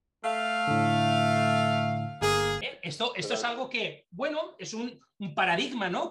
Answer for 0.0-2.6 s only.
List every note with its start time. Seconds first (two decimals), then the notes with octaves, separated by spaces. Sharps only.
0.24 A3 F5
0.67 A2 D3
2.22 G1 A#3 G#4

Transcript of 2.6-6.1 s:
¿Eh? Esto, esto es algo que, bueno, es un, paradigma, ¿no?